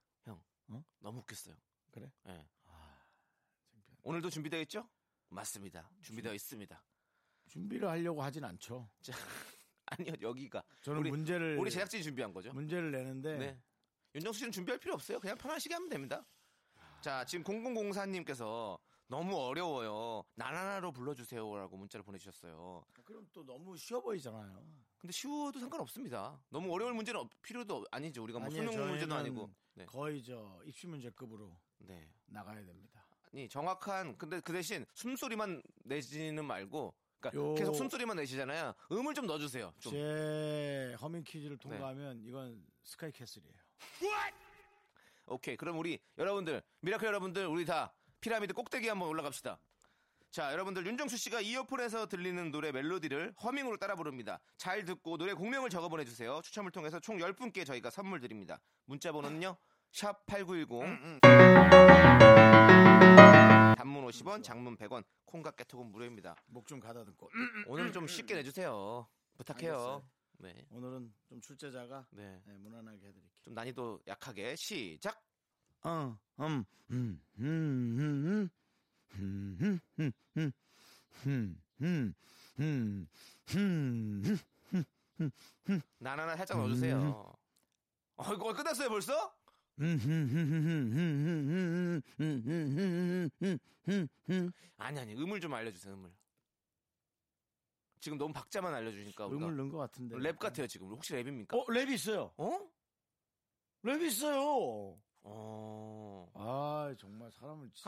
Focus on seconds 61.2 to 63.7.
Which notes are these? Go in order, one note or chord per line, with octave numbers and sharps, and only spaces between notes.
B2 C#5
F#3
E2
F#3 C#5
E2
B2
A2 C#5
A2
A2
F#3
A2
F#3
A2 D#5
A2
A2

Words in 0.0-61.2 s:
형, 어? 너무 웃겼어요. 그래? 예. 오늘도 준비되어 있죠? 맞습니다. 준비되어 있습니다. 준비를 하려고 하진 않죠. 자, 아니요, 여기가. 저는 우리, 문제를 우리 제작진이 준비한 거죠. 문제를 내는데 네. 윤정수 씨는 준비할 필요 없어요. 그냥 편하시게 하면 됩니다. 자, 지금 0004님께서 너무 어려워요. 나나나로 불러주세요라고 문자를 보내주셨어요. 그럼 또 너무 쉬워 보이잖아요. 근데 쉬워도 상관없습니다. 너무 어려울 문제는 없- 필요도 아니죠. 우리가 뭐 아니에요, 수능 문제도 저희는 아니고. 네. 거의 저 입시 문제급으로 네. 나가야 됩니다. 아니 정확한 근데 그 대신 숨소리만 내지는 말고 그러니까 요- 계속 숨소리만 내시잖아요. 음을 좀 넣어주세요. 좀. 제 허밍 퀴즈를 통과하면 이건 스카이 캐슬이에요. 오케이. 그럼 우리 여러분들, 미라클 여러분들, 우리 다 피라미드 꼭대기 한번 올라갑시다. 자, 여러분들 윤정수 씨가 이어폰에서 들리는 노래 멜로디를 허밍으로 따라 부릅니다. 잘 듣고 노래 곡명을 적어 보내 주세요. 추첨을 통해서 총 10분께 저희가 선물 드립니다. 문자 번호는요. 샵8910 음, 음.